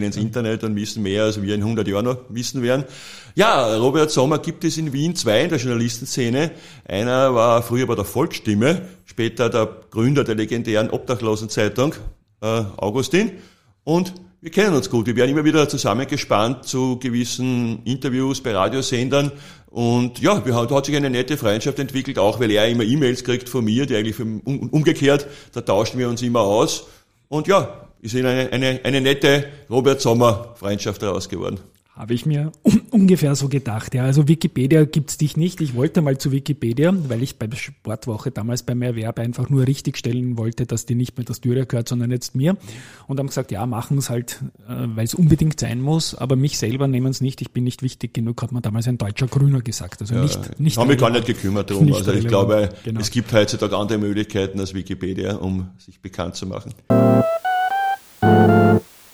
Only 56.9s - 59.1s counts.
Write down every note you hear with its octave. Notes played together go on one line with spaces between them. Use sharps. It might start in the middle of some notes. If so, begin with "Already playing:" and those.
Already playing: A#2 G3 C4 E5
F#5
G5
G#2 F3 A3 F#5
F5